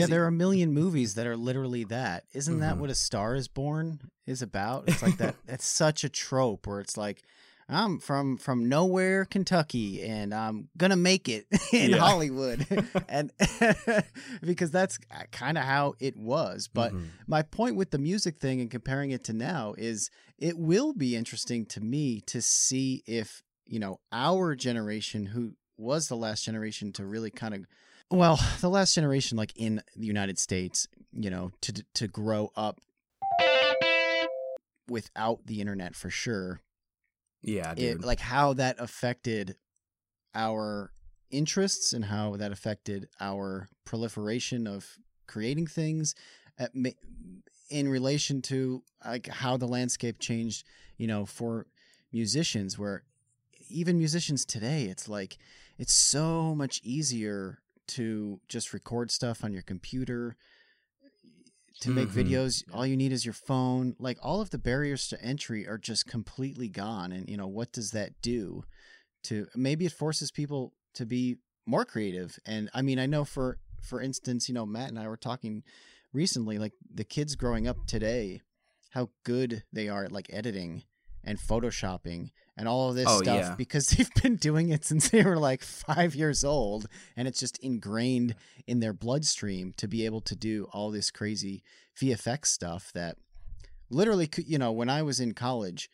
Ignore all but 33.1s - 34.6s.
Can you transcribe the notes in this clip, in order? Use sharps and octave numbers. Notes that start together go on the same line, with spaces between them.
G5
F5
E4 C5 E5
D4
C4
D4
E4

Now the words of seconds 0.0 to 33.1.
Yeah, there are a million movies that are literally that. Isn't Mm-hmm. that what A Star Is Born is about? It's like that. It's such a trope where it's like, I'm from from nowhere, Kentucky, and I'm gonna make it in Yeah. Hollywood, and because that's kind of how it was. But Mhm. my point with the music thing and comparing it to now is it will be interesting to me to see if you know our generation who was the last generation to really kind of well the last generation like in the united states you know to to grow up